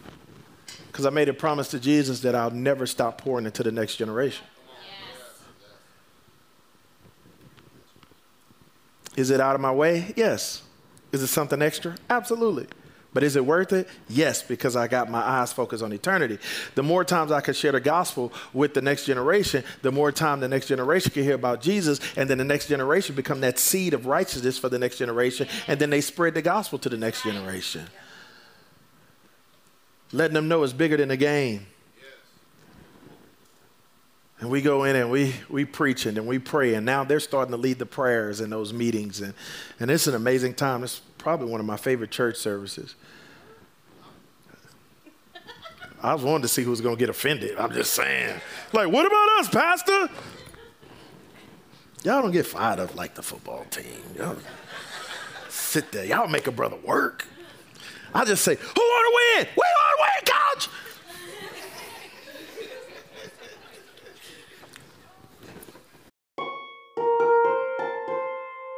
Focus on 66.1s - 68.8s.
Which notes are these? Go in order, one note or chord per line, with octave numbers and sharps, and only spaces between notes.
C#6
A#4
A#4
C5
A5
C5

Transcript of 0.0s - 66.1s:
Because I made a promise to Jesus that I'll never stop pouring into the next generation. Is it out of my way? Yes. Is it something extra? Absolutely. But is it worth it? Yes, because I got my eyes focused on eternity. The more times I can share the gospel with the next generation, the more time the next generation can hear about Jesus, and then the next generation become that seed of righteousness for the next generation, and then they spread the gospel to the next generation. Letting them know it's bigger than the game. And we go in and we, we preach and we pray. And now they're starting to lead the prayers in those meetings. And, and it's an amazing time. It's probably one of my favorite church services. I was wanting to see who was going to get offended. I'm just saying. Like, what about us, Pastor? Y'all don't get fired up like the football team. Y'all sit there. Y'all make a brother work. I just say, who want to win? We want to win, coach.